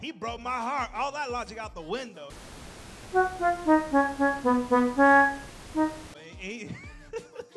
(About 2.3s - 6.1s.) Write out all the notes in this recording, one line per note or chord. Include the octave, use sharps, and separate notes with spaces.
F#4
F4
D#4
C#4
C#4
B3
B3
C#4
D#4